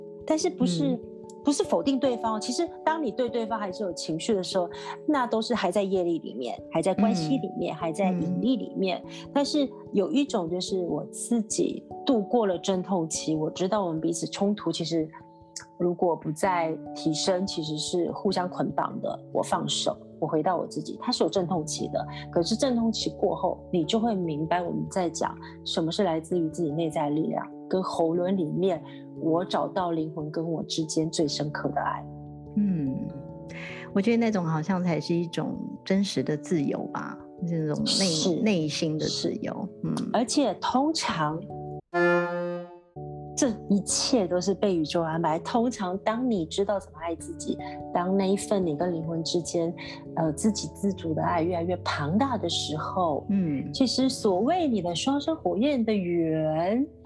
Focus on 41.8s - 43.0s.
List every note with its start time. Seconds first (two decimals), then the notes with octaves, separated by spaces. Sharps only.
41.94 F3 F4
42.22 F3